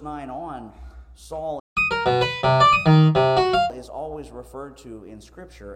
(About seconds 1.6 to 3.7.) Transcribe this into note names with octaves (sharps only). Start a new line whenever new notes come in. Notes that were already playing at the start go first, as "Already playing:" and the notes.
D#6
A#4
B2
B4
C3
D5
D#6
D#3
C3
F#4
F5